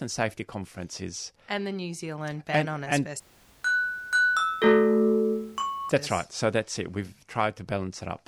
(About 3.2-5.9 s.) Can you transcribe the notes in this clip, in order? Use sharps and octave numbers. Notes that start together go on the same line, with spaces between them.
F#6
F#6
E6
A3 F#4 A4
C#6